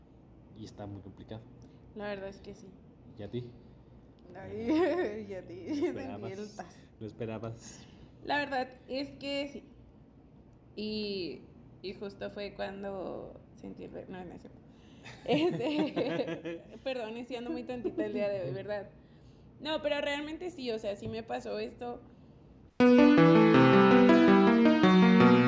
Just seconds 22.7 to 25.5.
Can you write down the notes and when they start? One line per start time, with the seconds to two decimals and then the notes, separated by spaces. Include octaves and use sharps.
22.80 B3
22.98 D4
23.18 E3
23.35 A3
23.54 C3
23.73 G3
23.91 B3
24.09 E4
24.28 G3
24.47 A#3
24.65 D#4
24.83 F#3
25.02 A#3
25.20 B2